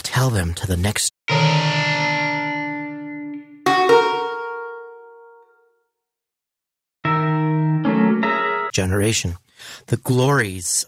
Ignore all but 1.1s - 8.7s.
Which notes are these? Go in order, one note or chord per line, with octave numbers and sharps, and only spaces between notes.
B2 D3 D#3 D4 A#4
F#4
A#4
D#3 A#4 E5
F#3 A3 A#3 C#4
G#4 A#4 C#5 E5 A#5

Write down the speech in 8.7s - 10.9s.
generation. The glories